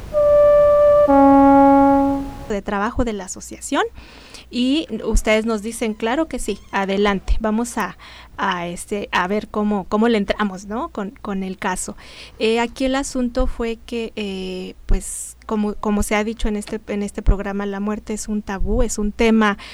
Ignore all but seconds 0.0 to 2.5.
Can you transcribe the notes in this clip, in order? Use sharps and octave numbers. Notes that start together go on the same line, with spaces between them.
D5
C#4